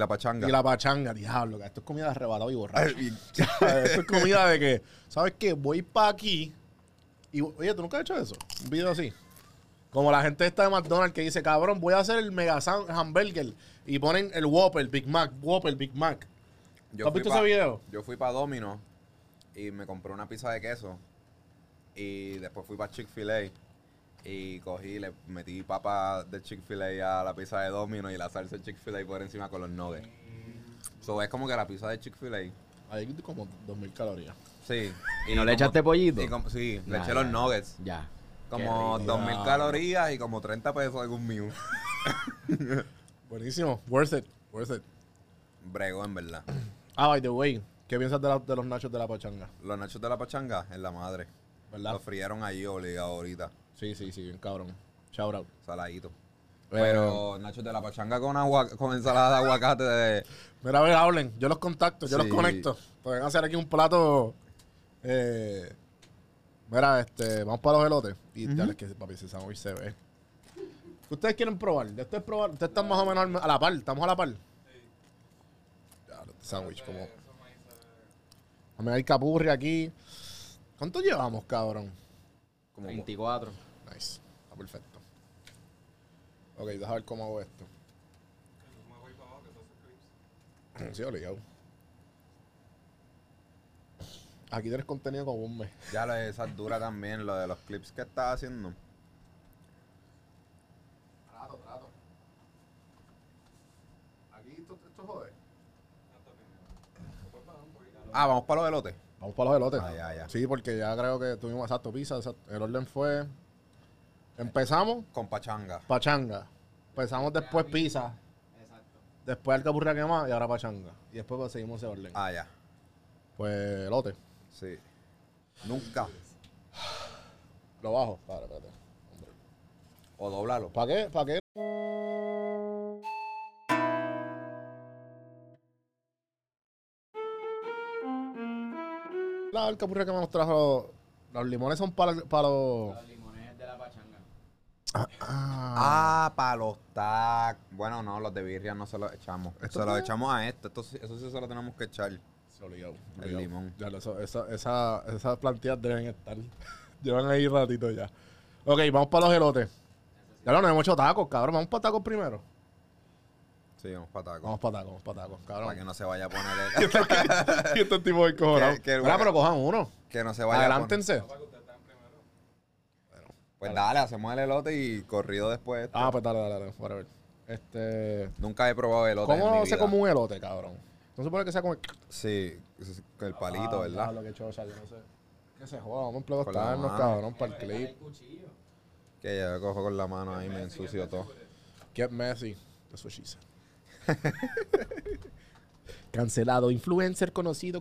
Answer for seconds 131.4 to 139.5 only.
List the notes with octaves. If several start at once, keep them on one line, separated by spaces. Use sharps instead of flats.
G#3 E5
A5
B2 D#4 E4
A4
A#4
C4
A#3
E4
F#4